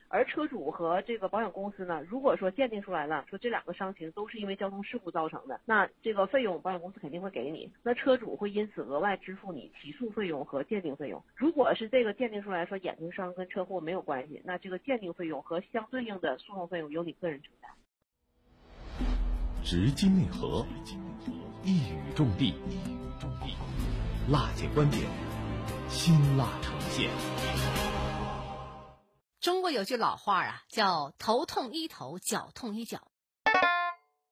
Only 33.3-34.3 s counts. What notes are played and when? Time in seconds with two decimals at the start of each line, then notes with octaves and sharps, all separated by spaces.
33.46 A4
33.54 F#4
33.62 F4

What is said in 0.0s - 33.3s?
而车主和这个保险公司呢，如果说鉴定出来了，说这两个伤情都是因为交通事故造成的，那这个费用保险公司肯定会给你，那车主会因此额外支付你起诉费用和鉴定费用。如果是这个鉴定出来说眼睛伤跟车祸没有关系，那这个鉴定费用和相对应的诉讼费用由你个人承担。直击内核，一语中的，辣姐观点，辛辣呈现。中国有句老话啊，叫“头痛医头，脚痛医脚”。